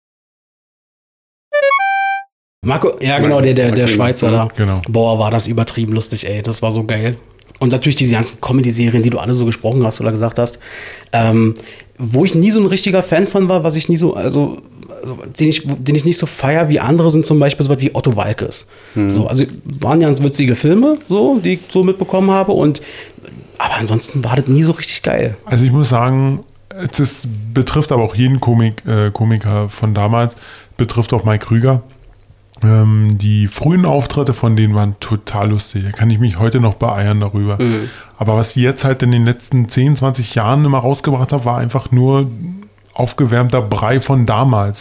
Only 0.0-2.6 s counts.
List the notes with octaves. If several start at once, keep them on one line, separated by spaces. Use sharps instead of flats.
D5
C#5
C#6
G5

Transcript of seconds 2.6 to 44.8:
Marco, ja genau, der, der, der Schweizer Riemann, da. genau. Boah, war das übertrieben lustig, ey, das war so geil. Und natürlich diese ganzen Comedy-Serien, die du alle so gesprochen hast oder gesagt hast, ähm, wo ich nie so ein richtiger Fan von war, was ich nie so, also, also den, ich, den ich nicht so feier wie andere sind zum Beispiel so was wie Otto Walkes. So, also waren ja ganz witzige Filme, so, die ich so mitbekommen habe und aber ansonsten war das nie so richtig geil. Also ich muss sagen, es ist, betrifft aber auch jeden Komik, äh, Komiker von damals, betrifft auch Mike Krüger. Ähm, die frühen Auftritte von denen waren total lustig. Da kann ich mich heute noch beeiern darüber. Aber was die jetzt halt in den letzten 10, 20 Jahren immer rausgebracht haben, war einfach nur aufgewärmter Brei von damals.